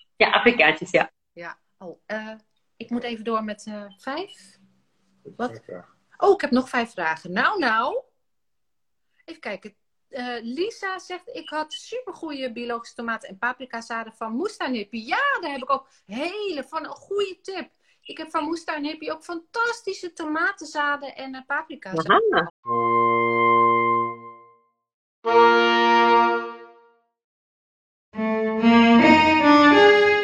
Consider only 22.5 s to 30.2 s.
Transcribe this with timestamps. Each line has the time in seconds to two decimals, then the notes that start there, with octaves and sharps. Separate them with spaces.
22.67 A#2 C6
25.27 A#3 F4 A#4
28.15 A3
28.59 A#3
29.02 D#4
29.41 D4
29.74 G#4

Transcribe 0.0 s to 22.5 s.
ja, Afrikaantjes, ja. Ja. Oh, eh, ik moet even door met eh, vijf. Wat? Oh, ik heb nog vijf vragen. Nou, nou. Even kijken. Eh, Lisa zegt, ik had supergoeie biologische tomaten en paprikazaden van Moestuin Hippie. Ja, daar heb ik ook hele van een goede tip. Ik heb van Moestuin Hippie ook fantastische tomatenzaden en uh, paprikazaden Aha.